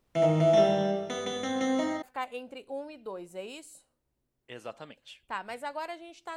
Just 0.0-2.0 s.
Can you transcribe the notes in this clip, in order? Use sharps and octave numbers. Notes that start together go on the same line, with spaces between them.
E3
D#3
E3
A3
G3
B3
B3
C4
C4
D#4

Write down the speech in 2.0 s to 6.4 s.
ficar entre 1 e 2, é isso? Exatamente. Tá, mas agora a gente está